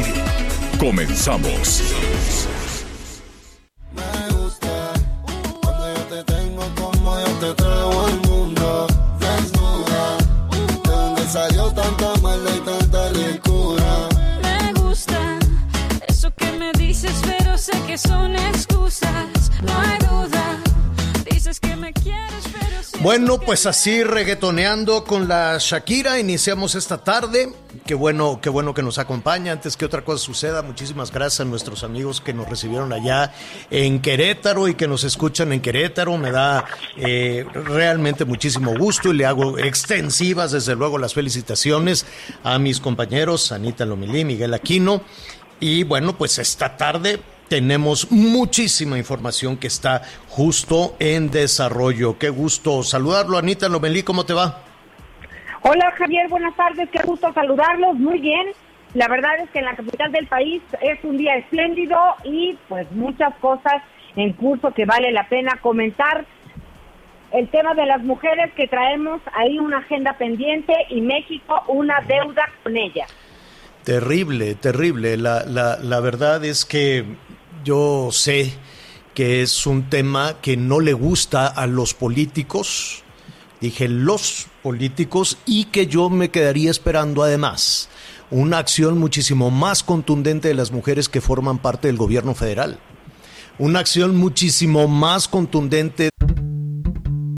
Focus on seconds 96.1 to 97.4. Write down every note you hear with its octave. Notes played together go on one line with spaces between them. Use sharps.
D3
E3
D3
F3
E3
D3